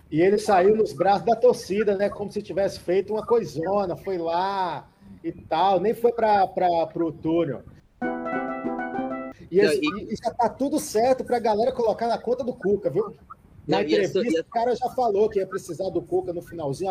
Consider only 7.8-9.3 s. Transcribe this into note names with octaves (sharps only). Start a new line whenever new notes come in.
B3 E4 G4 F#5
E5
C4 G4 F#5
E5
B3 E4 G4
F#5
C4 G4 G5
E5